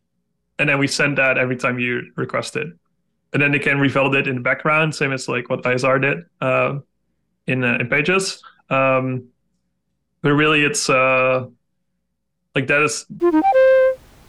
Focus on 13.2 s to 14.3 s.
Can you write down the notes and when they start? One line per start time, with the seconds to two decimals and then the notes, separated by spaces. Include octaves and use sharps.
13.21 F4
13.32 D#4
13.43 G5
13.54 C5